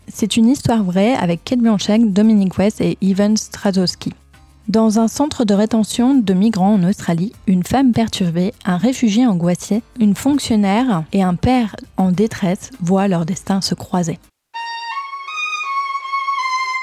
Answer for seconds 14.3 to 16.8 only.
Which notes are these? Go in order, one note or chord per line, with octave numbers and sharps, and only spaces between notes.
A#5
C#6
D#6
C#6
C#6
C6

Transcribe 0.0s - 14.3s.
C'est une histoire vraie avec Kate Blanchett, Dominic West et Ivan Strazowski. Dans un centre de rétention de migrants en Australie, une femme perturbée, un réfugié angoissé, une fonctionnaire et un père en détresse voient leur destin se croiser.